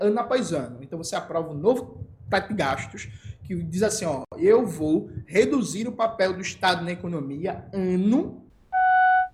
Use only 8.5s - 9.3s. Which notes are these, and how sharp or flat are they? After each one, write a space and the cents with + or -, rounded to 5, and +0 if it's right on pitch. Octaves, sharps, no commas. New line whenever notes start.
F#5 +5